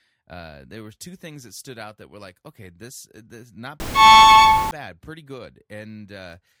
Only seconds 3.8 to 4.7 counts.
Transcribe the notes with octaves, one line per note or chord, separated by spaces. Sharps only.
A5 C#6